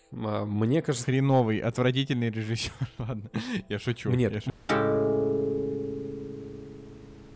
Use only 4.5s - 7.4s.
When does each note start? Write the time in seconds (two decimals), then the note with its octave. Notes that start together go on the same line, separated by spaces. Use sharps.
4.69 A2 C#3 G#3 G4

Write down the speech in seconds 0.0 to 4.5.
Мне кажется, Хреновый, отвратительный режиссер. Ладно, я шучу. я нет, шучу.